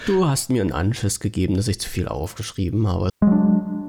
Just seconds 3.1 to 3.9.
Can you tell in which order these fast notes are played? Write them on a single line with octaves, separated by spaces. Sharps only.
G#3 F#3 D4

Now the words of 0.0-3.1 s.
Du hast mir einen Anschiss gegeben, dass ich zu viel aufgeschrieben habe.